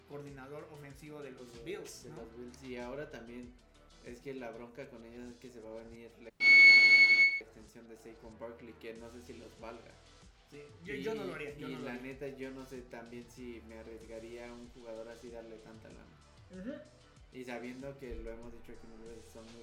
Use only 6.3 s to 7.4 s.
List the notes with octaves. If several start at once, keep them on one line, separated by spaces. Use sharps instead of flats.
C#7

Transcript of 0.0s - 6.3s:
coordinador ofensivo de los Bills. De ¿no? los Bills. Y ahora también es que la bronca con ellos es que se va a venir la